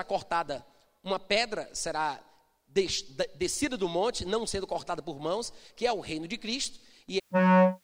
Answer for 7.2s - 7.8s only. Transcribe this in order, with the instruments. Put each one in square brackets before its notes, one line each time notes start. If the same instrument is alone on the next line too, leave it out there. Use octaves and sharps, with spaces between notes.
[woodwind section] F#3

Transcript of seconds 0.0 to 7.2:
cortada uma pedra, será descida do monte, não sendo cortada por mãos, que é o reino de Cristo, e